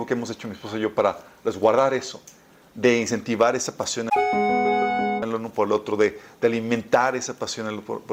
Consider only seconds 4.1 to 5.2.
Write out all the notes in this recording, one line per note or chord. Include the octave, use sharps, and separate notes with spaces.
G#5
G#4 F#5
G#3
B3
G#4
G#4
G#3